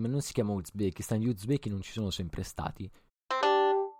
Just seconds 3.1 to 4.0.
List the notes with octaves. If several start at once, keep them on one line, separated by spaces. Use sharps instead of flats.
C4
D4 G4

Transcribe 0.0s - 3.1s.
Ma non si chiama Uzbekistan, gli Uzbeki non ci sono sempre stati?